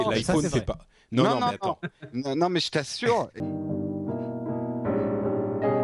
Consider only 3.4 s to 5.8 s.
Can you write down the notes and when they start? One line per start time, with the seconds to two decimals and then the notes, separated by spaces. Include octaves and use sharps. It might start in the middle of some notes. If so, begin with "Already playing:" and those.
Already playing: G1 G2 D#3 G3
3.68 G1 G2 D#3 G3
4.07 B2 A#3 E4
4.46 B2 A#3 E4
4.85 A#1 G#2 G3 C#4
5.23 A#1 G#2 G3 C#4
5.62 B2 G3 C#4 G#4 D#5